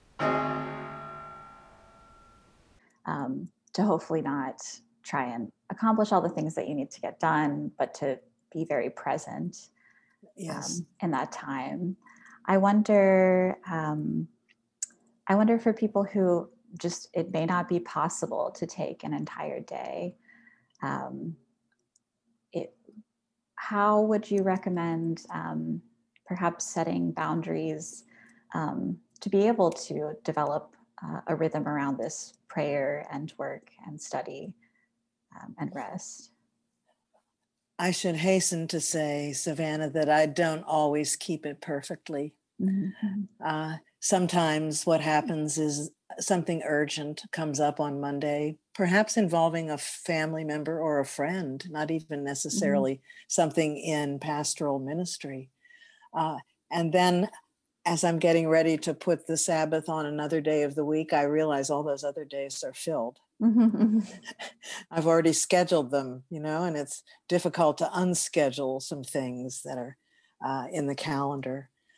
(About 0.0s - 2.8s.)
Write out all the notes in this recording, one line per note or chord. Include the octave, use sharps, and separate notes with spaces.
G#1 D2 C4 F#4 G#4 D#5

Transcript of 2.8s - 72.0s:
um, to hopefully not try and accomplish all the things that you need to get done, but to be very present yes. um, in that time. I wonder, um, I wonder for people who just it may not be possible to take an entire day. Um, it, how would you recommend um, perhaps setting boundaries um, to be able to develop uh, a rhythm around this prayer and work and study um, and rest? I should hasten to say, Savannah, that I don't always keep it perfectly. Mm-hmm. Uh, sometimes what happens is something urgent comes up on Monday, perhaps involving a family member or a friend, not even mm-hmm. necessarily mm-hmm. something in pastoral ministry. Uh, and then as I'm getting ready to put the Sabbath on another day of the week, I realize all those other days are filled. Mm-hmm. I've already scheduled them, you know, and it's difficult to unschedule some things that are uh, in the calendar.